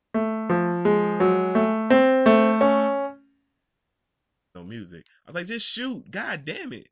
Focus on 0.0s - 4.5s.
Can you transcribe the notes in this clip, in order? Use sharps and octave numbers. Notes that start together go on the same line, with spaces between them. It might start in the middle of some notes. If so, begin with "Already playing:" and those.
A3
F3
G#3
F#3
A3
C4
A3
C#4